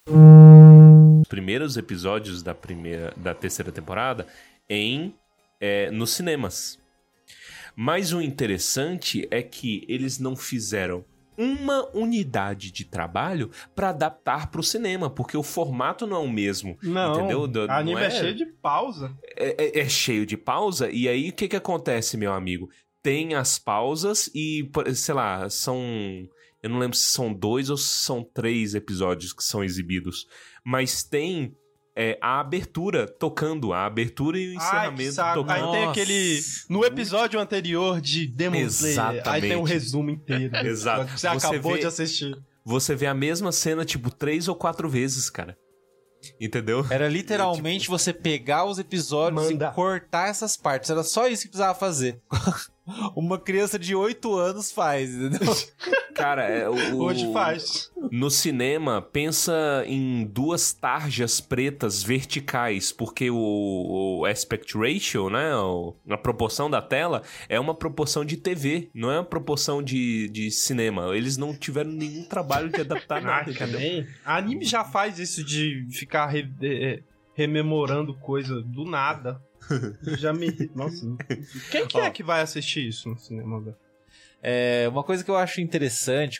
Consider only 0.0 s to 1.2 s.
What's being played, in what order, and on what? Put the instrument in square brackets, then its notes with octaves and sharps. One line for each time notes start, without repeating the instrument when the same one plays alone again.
[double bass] D#3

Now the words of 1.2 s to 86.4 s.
primeiros episódios da primeira da terceira temporada em é, nos cinemas. Mas o interessante é que eles não fizeram uma unidade de trabalho para adaptar para o cinema, porque o formato não é o mesmo, Não, entendeu? Do- anime não é cheio de pausa. é, é- é cheio de pausa, e aí o que, que acontece, meu amigo? tem as pausas e, sei lá, são. Eu não lembro se são dois ou se são três episódios que são exibidos. Mas tem é, a abertura tocando, a abertura e o Ai, encerramento saco. tocando. Aí tem aquele. No episódio anterior de Demon Slayer, aí tem um Exatamente. resumo inteiro. Exato. Você acabou vê- de assistir. Você vê a mesma cena, tipo, três ou quatro vezes, cara. Entendeu? Era literalmente você pegar os episódios Manda. e cortar essas partes. Era só isso que precisava fazer. Uma criança de 8 anos faz, entendeu? Cara, é, o, Hoje faz. No cinema, pensa em duas tarjas pretas verticais, porque o, o aspect ratio, né, o- a proporção da tela, é uma proporção de TV, não é uma proporção de, de cinema. Eles não tiveram nenhum trabalho de adaptar nada, Ah. A anime já faz isso de ficar re- eh, rememorando coisa do nada. Já me. Nossa. Quem que é que vai assistir isso no cinema? velho? É, uma coisa que eu acho interessante